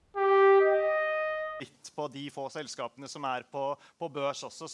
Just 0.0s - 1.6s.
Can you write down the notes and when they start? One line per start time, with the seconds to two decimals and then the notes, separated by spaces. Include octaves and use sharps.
0.16 G4
0.61 D#5